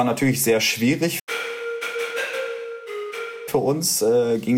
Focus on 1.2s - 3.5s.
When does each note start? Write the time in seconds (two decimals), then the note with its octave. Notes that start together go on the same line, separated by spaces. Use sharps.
1.29 A#4
1.82 A#4
1.99 A#4
2.16 C5
2.33 A#4
2.86 G#4
3.12 A#4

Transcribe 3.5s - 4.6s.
für uns, äh, gegen